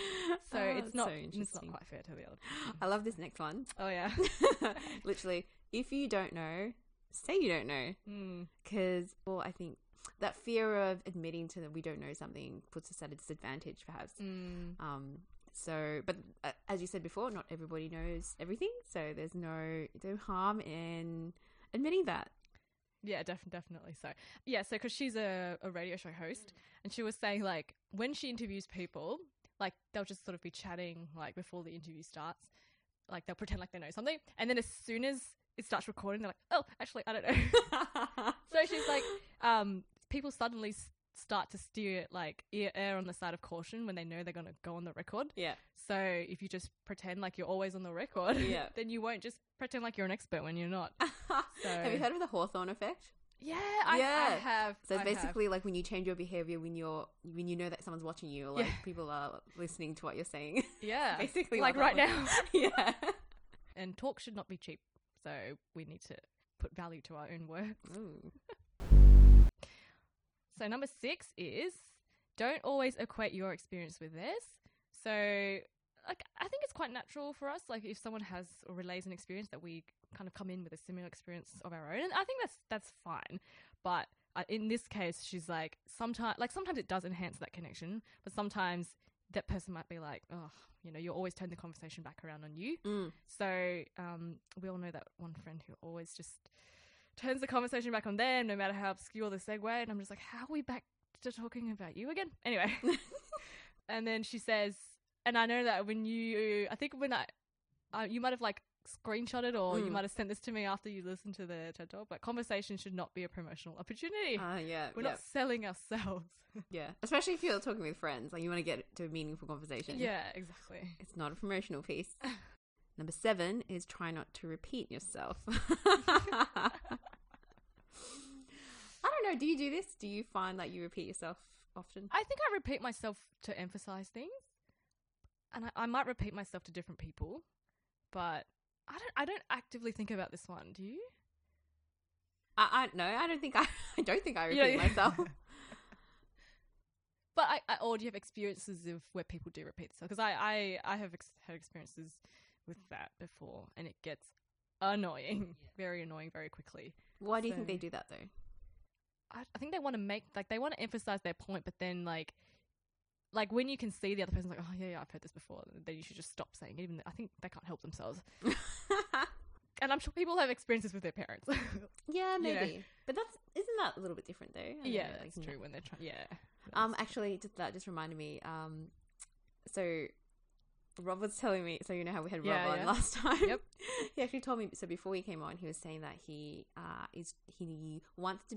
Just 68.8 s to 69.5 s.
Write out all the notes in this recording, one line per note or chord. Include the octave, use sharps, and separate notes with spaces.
G1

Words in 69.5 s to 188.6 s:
So number six is don't always equate your experience with theirs. So like I think it's quite natural for us, like if someone has or relays an experience that we kind of come in with a similar experience of our own, and I think that's that's fine. But uh, in this case, she's like sometimes like sometimes it does enhance that connection, but sometimes that person might be like, oh, you know, you always turn the conversation back around on you. Mm. So um, we all know that one friend who always just turns the conversation back on them, no matter how obscure the segue. And I'm just like, how are we back to talking about you again? Anyway. and then she says, and I know that when you, I think when I, uh, you might have like screenshotted or you Mm. might have sent this to me after you listened to the TED Talk, but conversation should not be a promotional opportunity. Ah, yeah. We're yeah. not selling ourselves. Yeah. Especially if you're talking with friends, like you want to get to a meaningful conversation. yeah, exactly. It's not a promotional piece. Number seven is try not to repeat yourself. I don't know. Do you do this? Do you find that you repeat yourself often? I think I repeat myself to emphasize things, and I, I might repeat myself to different people, but I don't. I don't actively think about this one. Do you? I, I no, I don't think I. I don't think I repeat yeah. myself. But I, I or do you have experiences of where people do repeat themselves? Because I, I, I have ex- had experiences with mm. that before, and it gets annoying, very annoying, very quickly. Why do you think they do that though? I, I think they want to make like they want to emphasize their point, but then like. Like when you can see the other person's like, oh yeah, yeah, I've heard this before. Then you should just stop saying it. Even though I think they can't help themselves. and I'm sure people have experiences with their parents. yeah, You know. maybe. But that's isn't that a little bit different though? I yeah, know, that's true. When they're trying, yeah. Um, actually, just, that just reminded me. Um, so Rob was telling me. So you know how we had Rob Yeah, on yeah. last time. Yep. he actually told me. So before he came on, he was saying that he uh is he wants to